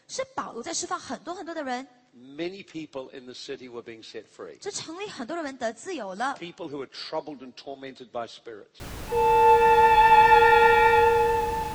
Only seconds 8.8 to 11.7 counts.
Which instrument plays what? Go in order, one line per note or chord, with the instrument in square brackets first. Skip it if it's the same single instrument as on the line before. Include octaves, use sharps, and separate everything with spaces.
[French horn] A#4 [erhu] A5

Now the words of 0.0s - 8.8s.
是保罗在释放很多很多的人， many people in the city were being set free. 这城里很多人得自由了。People who were troubled and tormented by spirits.